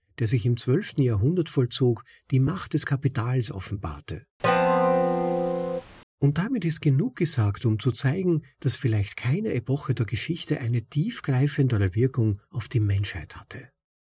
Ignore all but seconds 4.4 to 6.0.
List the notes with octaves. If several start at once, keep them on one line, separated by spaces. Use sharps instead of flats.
F3 B3 C4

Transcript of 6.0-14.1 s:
Und damit ist genug gesagt, um zu zeigen, dass vielleicht keine Epoche der Geschichte eine tiefgreifendere Wirkung auf die Menschheit hatte.